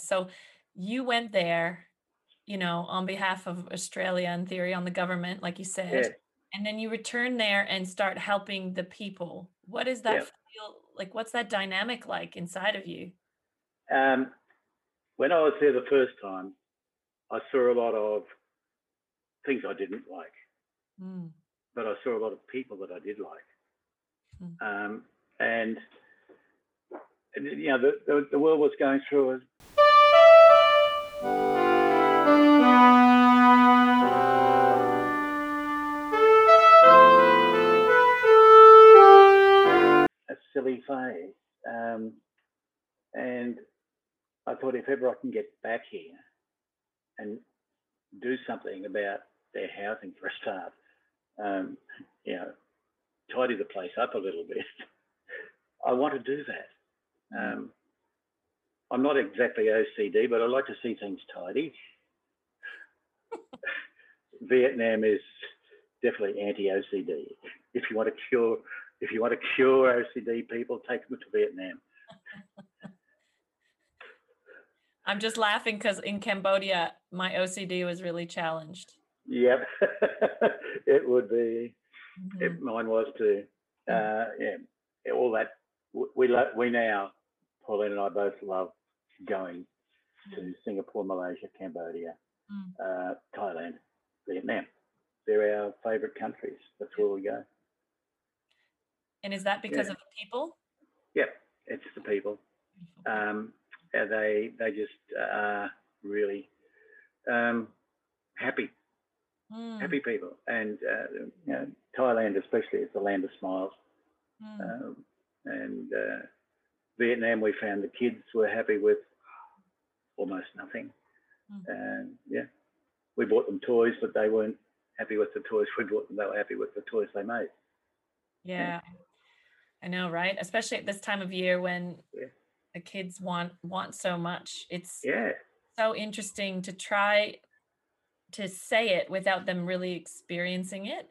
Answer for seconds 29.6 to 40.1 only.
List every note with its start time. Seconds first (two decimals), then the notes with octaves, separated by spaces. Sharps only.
29.78 D5
30.13 E5
30.49 D5
31.19 D3 G3 B3
31.55 F4
31.90 E4
32.25 D4
32.60 B3
34.01 B2 G3 B3 C4
34.72 D4
36.13 A4
36.48 E5
36.83 A2 F3 B3 C5
37.18 B4
37.53 A4
37.88 B4
38.24 A4
38.94 G4
39.64 G2 D3 G3 B3 F4